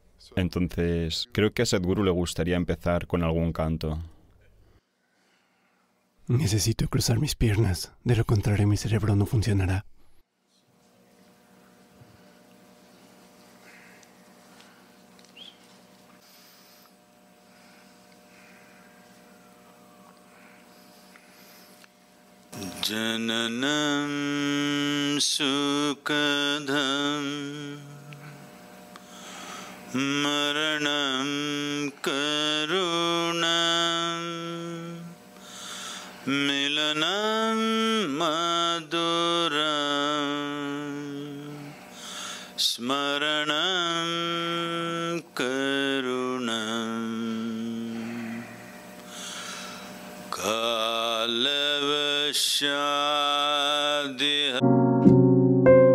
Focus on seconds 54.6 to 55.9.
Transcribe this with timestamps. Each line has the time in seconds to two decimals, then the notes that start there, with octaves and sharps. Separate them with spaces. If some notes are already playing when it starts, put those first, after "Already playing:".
Already playing: C3 F#3 A#3 C#4
55.05 C3 F#3 C#4
55.66 C5